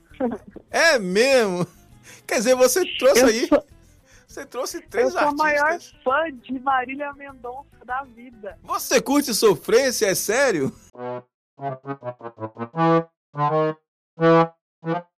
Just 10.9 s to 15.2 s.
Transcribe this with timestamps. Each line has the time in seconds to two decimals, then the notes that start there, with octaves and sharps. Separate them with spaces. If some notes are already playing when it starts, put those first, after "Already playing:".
10.96 B2
11.60 C#3
11.67 C3
11.86 C#3
12.04 B2
12.22 A#2
12.39 A2
12.58 A#2
12.76 E3
13.36 D3
13.48 D#3
14.20 E3
14.85 E3
14.91 F3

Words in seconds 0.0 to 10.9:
É mesmo? Quer dizer, você trouxe Eu aí. sou- Você trouxe Eu três sou a maior artistas. fã de Marília Mendonça da vida. Você curte sofrência, é sério?